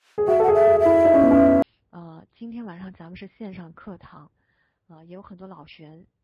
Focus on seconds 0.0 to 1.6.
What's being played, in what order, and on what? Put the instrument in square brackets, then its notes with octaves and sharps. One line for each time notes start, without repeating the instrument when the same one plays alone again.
[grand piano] G#4
[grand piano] F#4 [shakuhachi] E5
[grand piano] A4
[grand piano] G#4 [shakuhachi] F#5
[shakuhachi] E5
[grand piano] G#4
[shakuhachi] E5
[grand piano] E4
D#4
C#4
B3
C#4